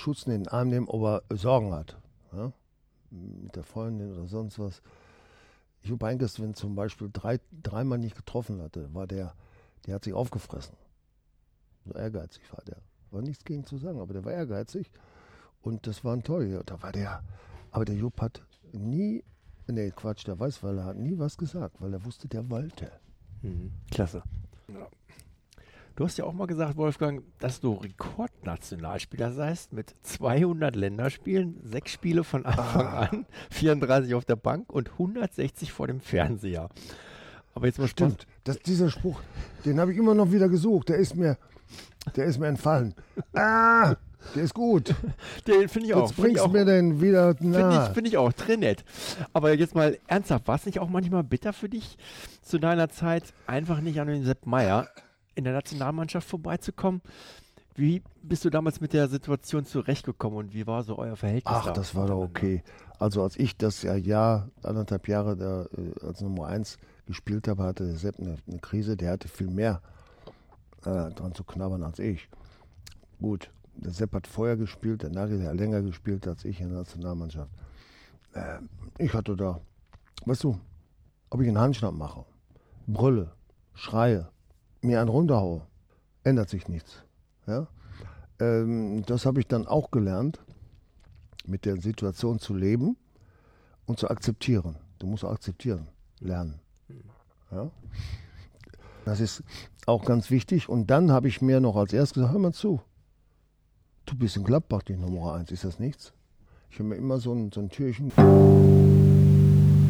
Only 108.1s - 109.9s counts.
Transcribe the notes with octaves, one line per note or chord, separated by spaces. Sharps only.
D2 G2